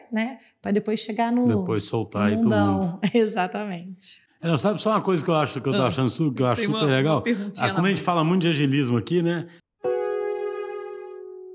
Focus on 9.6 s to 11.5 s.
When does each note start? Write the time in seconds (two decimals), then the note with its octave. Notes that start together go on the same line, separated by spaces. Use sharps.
9.84 F#4 G#4 B4